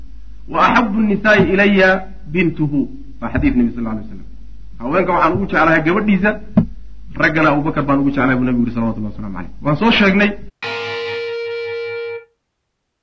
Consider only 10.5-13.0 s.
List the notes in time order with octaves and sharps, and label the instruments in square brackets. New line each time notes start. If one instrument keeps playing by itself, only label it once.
[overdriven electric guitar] A#4 G#5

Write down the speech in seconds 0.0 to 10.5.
wa axabu nisaai ilaya bintuhu. Waa xadiid nebi sal lay slam haweenka waxaan ugu jeclahay gabadhiisa raggana abubakar baan ugu jeclahay buu nabigu yuri salawatullah waslamu aleyh waan soo sheegnay